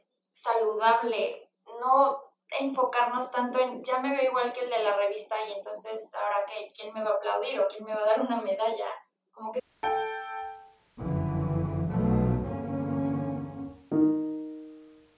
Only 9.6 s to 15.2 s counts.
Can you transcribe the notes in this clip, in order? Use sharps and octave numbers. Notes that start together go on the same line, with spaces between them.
A4 G5
F#1 F2 D3 E3
B1 B2 F3 F#3 A3
G1 E2 D3 A#3 C#4
D#3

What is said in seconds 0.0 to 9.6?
saludable, no enfocarnos tanto en ya me veo igual que el de la revista y entonces ahora que quién me va a aplaudir o quién me va a dar una medalla, como que